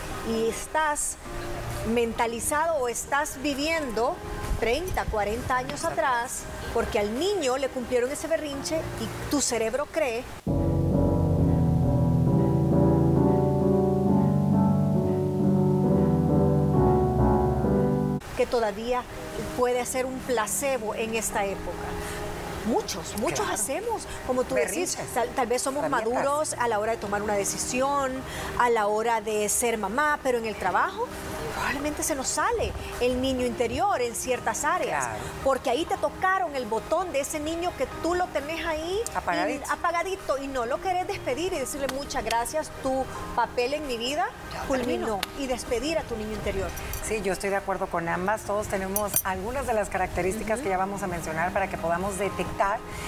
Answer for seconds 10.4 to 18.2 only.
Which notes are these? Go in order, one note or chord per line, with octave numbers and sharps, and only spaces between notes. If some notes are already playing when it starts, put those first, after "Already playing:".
F#1 E2 C#3 E3
F#1 E2 C#3 E3
E1 E2 C#3
E1 E2 C#3
E2 C#3 E3 G3
E2 C#3 E3 G3
C#3 G3 D4 F#4
C#3 G3 D4 F#4
G2 D3 A3 C#4
G2 D3 A3 C#4
G2 D3 F#3
G2 D3 F#3
E2 D3 G3 B3
E2 D3 G3 B3
C#2 B2 A3 C#4 F#4
C#2 B2 A3 C#4 F#4
D3 G3 B3